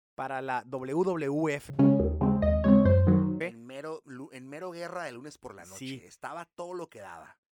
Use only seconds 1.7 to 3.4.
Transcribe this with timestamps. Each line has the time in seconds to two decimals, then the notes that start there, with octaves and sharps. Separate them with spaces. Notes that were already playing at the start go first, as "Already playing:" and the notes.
Already playing: C#2
1.79 C#3 G#3 C#4
2.00 D#2
2.21 C#3 G#3 C4
2.42 D#2 D#5
2.64 C#3 G#3 C4 C#5
2.85 F#2 C5
3.07 D#3 F#3